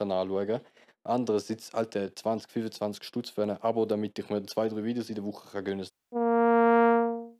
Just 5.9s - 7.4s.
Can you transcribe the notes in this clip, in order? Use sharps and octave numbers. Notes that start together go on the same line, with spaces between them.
A#3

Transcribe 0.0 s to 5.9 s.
kann anschauen kann. Andererseits, Alter, 20, 25 Stutz für ein Abo, damit ich mir zwei, drei Videos in der Woche kann gönnen kann.